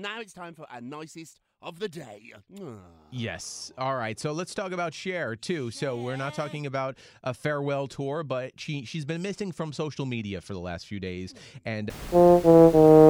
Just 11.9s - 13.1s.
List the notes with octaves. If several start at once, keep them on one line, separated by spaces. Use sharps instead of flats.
F3
E3
D#3